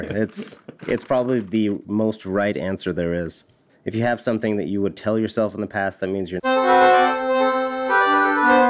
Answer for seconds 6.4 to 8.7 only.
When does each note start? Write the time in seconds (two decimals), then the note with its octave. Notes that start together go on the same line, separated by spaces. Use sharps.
6.44 C4 C5
6.56 A4
6.63 F#4
6.68 B4
6.80 A4 C5
6.93 C4 D5
7.04 C5
7.16 C4
7.28 C5
7.34 C4
7.40 A4
7.52 C4
7.70 C4
7.89 G4 B4
8.00 D5
8.06 D4
8.13 B4
8.24 D4 A4
8.36 B4
8.43 B3
8.48 C5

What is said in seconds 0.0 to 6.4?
It's it's probably the most right answer there is. If you have something that you would tell yourself in the past, that means you're